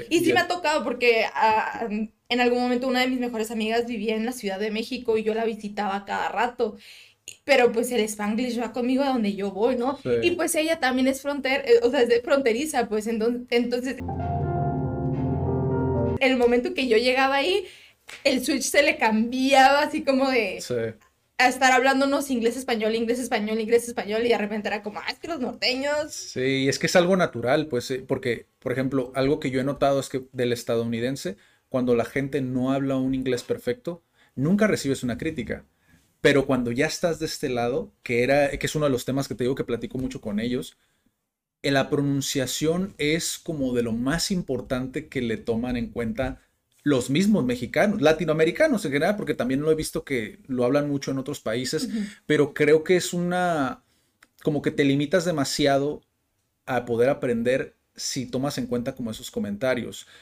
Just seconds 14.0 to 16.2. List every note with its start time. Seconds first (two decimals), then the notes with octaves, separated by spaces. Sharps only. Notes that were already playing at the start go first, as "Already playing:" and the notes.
Already playing: F2
14.08 C3 G5
14.20 F5
14.24 D2
14.32 A#4
14.40 C3 F4
14.56 D2
14.70 C3
14.85 D2
15.02 C3
15.17 F2
15.32 C3
15.43 A#4
15.47 F2 G4
15.62 C3
15.71 A#4
15.78 F2
15.94 A#2 D5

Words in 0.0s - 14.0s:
Y sí me ha tocado porque ah, en algún momento una de mis mejores amigas vivía en la Ciudad de México y yo la visitaba cada rato. Pero pues el spanglish va conmigo a donde yo voy, ¿no? Y pues ella también es fronter, eh, o sea, es de fronteriza, pues entonces, entonces